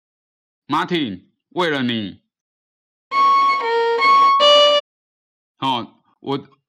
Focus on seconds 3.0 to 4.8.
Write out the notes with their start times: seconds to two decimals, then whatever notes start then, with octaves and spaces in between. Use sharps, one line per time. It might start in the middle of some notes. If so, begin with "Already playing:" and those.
3.13 C#6
3.63 A#4
4.01 C#6
4.40 D5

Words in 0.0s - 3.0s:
Martin，为了你，